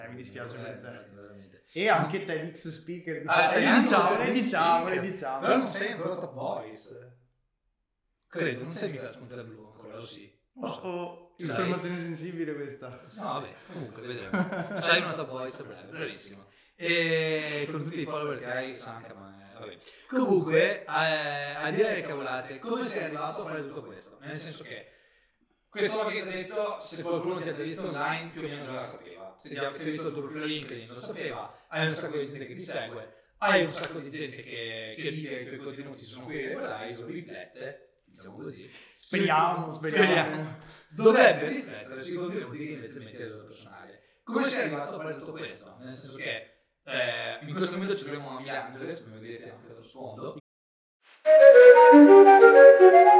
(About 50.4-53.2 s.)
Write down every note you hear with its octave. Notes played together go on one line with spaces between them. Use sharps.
D#5
C#5
B4
A#5
D4
G4
G5
A#4
C#5
F#4
F5
G#5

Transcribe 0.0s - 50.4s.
Eh, mi dispiace per te. E anche TEDx speaker, Ah, diciamo, anche diciamo, le diciamo, le speaker. diciamo. Però non sei ancora top voice. Credo, non sei mica la spunta blu ancora, o sì? Non lo so. Oh, Dai. informazione sensibile questa. No, vabbè, comunque vedremo. C'hai una top voice a breve, bravissimo. E con tutti i follower che hai, Sanka, ma vabbè. Comunque, eh, a dire le cavolate, come sei arrivato a fare tutto questo? Nel senso che questo l'ho già detto, se qualcuno ti ha già visto online, più o meno già la sapeva. Se ti ha visto il tuo profilo LinkedIn, lo sapeva, hai un sacco di gente che ti segue, hai un sacco di gente che, che vive i tuoi contenuti, sono qui regolari, lo riflette, diciamo così. Speriamo, speriamo. Dovrebbe riflettere sui contenuti che invece mette livello personale. Come sei arrivato a fare tutto questo? Nel senso che eh, in questo momento ci troviamo a Milan Angeles, come vedete anche dallo sfondo, I